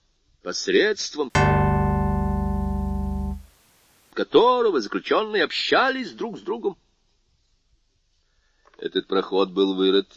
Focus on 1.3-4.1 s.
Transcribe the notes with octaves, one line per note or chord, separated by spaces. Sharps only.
G1 D2 G3 F#5 A5 C6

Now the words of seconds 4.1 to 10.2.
которого заключенные общались друг с другом. Этот проход был вырыт,